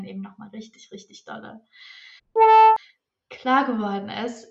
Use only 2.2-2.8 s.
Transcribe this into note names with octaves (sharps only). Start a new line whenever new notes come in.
A4